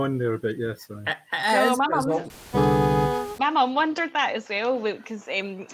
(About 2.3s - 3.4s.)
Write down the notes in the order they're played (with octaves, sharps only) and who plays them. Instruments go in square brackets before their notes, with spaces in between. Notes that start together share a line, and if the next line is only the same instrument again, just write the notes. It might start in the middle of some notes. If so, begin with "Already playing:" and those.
[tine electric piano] C2 D3 [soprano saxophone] B3 [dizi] G#4